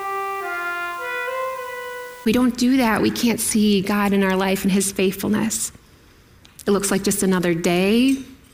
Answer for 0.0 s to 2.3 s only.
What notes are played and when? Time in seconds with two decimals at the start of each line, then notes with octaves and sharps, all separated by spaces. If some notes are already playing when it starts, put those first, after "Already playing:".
Already playing: G4
0.42 F4
1.00 B4
1.27 C5
1.57 B4